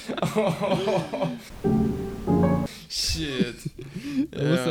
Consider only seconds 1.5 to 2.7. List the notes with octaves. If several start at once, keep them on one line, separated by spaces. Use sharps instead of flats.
E1 D2 C#3 F#3 A3 G4
F#2 D3 F3 A#3 G#4
C#5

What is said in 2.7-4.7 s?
shit. Da muss Ja.